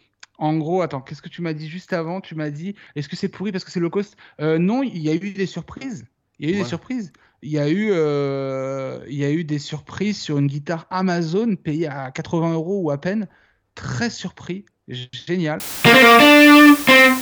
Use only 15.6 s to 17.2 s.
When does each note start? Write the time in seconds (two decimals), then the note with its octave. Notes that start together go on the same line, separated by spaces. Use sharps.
15.86 A#3
15.94 C4
16.02 A#3
16.20 D4
16.89 C4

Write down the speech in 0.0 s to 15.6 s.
en gros, attends, qu'est-ce que tu m'as dit juste avant? Tu m'as dit, est-ce que c'est pourri parce que c'est low cost? Euh, Non, il y a eu des surprises. Il y a eu Ouais. des surprises. Il y a eu, euh, il y a eu des surprises sur une guitare Amazon payée à 80 euros ou à peine. Très surpris, génial.